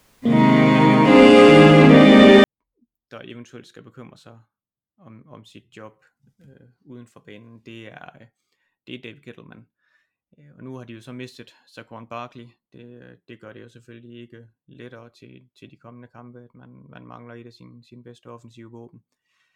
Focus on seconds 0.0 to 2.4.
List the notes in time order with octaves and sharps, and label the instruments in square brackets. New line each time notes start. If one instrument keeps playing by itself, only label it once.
[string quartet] C3 D#3 G#3 D#4 [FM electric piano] A#3
[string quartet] G3 D4 G#4 C5 F5 [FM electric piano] C4
[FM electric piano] A#3
D#3
G#3
A#3
C4
[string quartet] G#3 D#4 G4 D5 [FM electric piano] A#3
[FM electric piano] C4
A#3
G3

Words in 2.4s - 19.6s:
der eventuelt skal bekymre sig om, om sit job øh, uden for banen, det er, øh, det er David Kettleman. Øh, og nu har de jo så mistet Saquon Barkley. Det, det gør det jo selvfølgelig ikke lettere til, til de kommende kampe, at man, man mangler et af sine, sine bedste offensive våben.